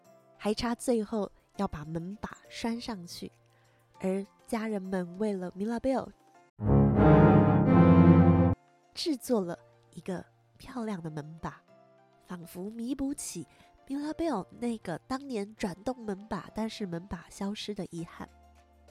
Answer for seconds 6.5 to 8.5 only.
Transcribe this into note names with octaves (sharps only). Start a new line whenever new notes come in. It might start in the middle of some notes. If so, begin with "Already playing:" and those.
C#2 G#2
C#2 G#2 D3 D#3 F3 G#3
F#2 A2 E3 F3 C4